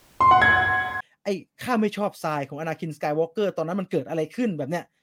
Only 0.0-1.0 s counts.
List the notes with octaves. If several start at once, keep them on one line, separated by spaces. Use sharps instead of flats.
C6
F#5
G#6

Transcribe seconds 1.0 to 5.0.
ไอ้ข้าไม่ชอบทรายของ Anakin Skywalker ตอนนั้นมันเกิดอะไรขึ้นแบบเนี้ย